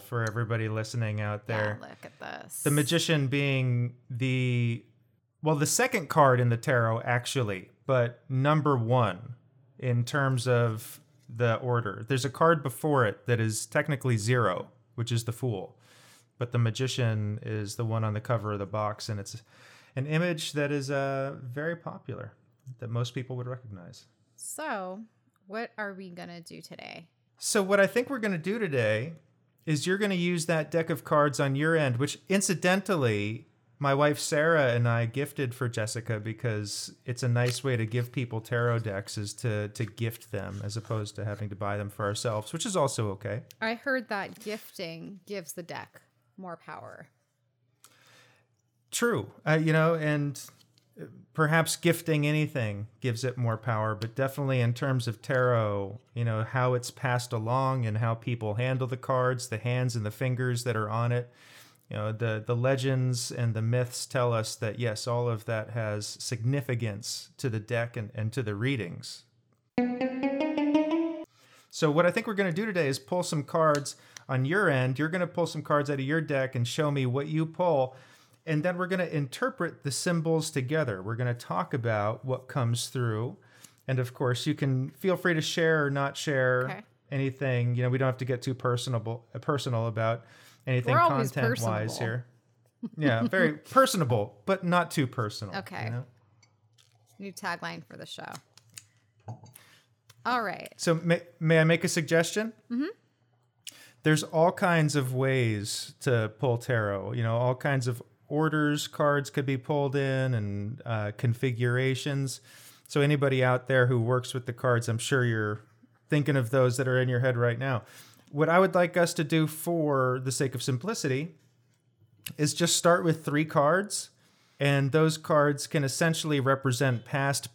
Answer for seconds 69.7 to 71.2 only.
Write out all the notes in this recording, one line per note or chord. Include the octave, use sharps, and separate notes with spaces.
B3
C4
C#4
D#4
D4
D#4
E4